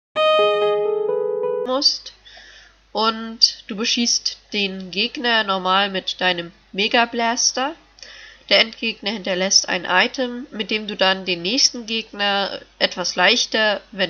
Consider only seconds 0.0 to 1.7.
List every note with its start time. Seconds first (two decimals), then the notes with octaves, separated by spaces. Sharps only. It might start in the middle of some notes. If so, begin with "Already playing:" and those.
0.16 D#5
0.39 G#4
0.62 G#4
0.85 A4
1.09 B4
1.43 B4